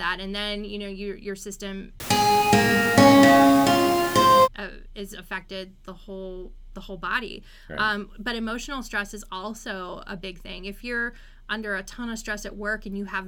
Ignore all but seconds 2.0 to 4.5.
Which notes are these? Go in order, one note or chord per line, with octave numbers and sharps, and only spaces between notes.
G#4
A#3
C#4
C#3
F4
C5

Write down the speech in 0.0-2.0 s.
that, and then you know your your system